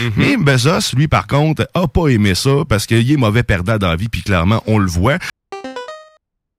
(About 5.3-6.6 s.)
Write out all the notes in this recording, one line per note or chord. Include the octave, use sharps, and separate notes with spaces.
G4
C4
B4
D#5